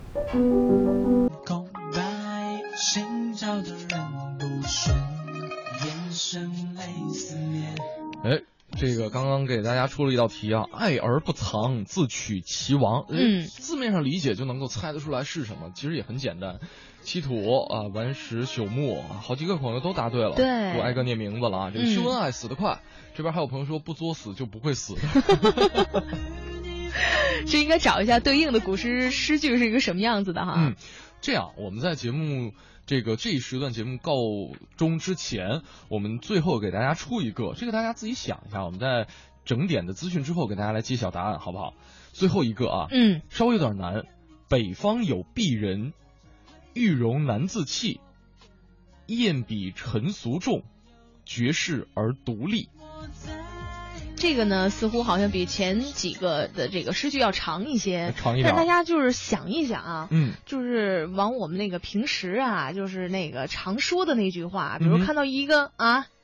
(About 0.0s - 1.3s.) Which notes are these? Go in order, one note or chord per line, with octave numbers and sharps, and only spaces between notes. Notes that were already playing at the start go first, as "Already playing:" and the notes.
D5
B3
G4
G3
D5
B3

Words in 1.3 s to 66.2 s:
空白，心照的人不顺，眼神泪思念。哎，这个刚刚给大家出了一道题啊，爱而不藏，自取其亡。嗯，字面上理解就能够猜得出来是什么，其实也很简单，七土啊，顽石朽木，好几个朋友都答对了，对，我挨个念名字了啊。这个秀恩爱死得快，嗯、这边还有朋友说不作死就不会死。这应该找一下对应的古诗诗句是一个什么样子的哈。嗯，这样我们在节目这个这一时段节目告终之前，我们最后给大家出一个，这个大家自己想一下，我们在整点的资讯之后给大家来揭晓答案，好不好？最后一个啊，嗯，稍微有点难。北方有鄙人，玉容难自弃，艳比尘俗重，绝世而独立。这个呢，似乎好像比前几个的这个诗句要长一些，长一点。但大家就是想一想啊，嗯，就是往我们那个平时啊，就是那个常说的那句话，比如看到一个、嗯、啊